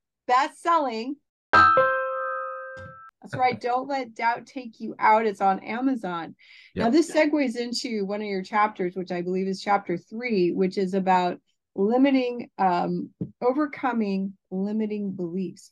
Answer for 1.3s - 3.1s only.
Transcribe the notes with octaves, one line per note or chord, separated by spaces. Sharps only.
D#6 E6 G6
C5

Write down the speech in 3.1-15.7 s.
That's right. Don't let doubt take you out. It's on Amazon. Yep. Now, this segues into one of your chapters, which I believe is chapter three, which is about limiting, um, overcoming limiting beliefs.